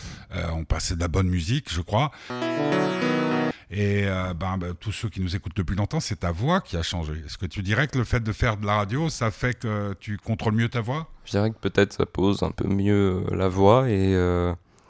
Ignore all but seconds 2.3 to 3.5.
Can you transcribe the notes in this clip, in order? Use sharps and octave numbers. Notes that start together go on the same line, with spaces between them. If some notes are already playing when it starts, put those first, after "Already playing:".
Already playing: B2
E4
D3
F#3
D#3 B3
B2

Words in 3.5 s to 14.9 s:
Et ben, ben, tous ceux qui nous écoutent depuis longtemps, c'est ta voix qui a changé. Est-ce que tu dirais que le fait de faire de la radio, ça fait que tu contrôles mieux ta voix? Je dirais que peut-être ça pose un peu mieux la voix et